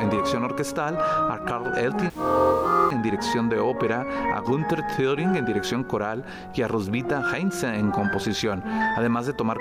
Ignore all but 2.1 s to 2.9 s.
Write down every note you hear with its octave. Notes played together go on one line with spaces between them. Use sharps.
F2 C3 F3 A#3 D#4
F3 F4 G4 G#4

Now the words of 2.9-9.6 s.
en dirección de ópera, a Gunther Thüring en dirección coral y a Roswitha Heinze en composición, además de tomar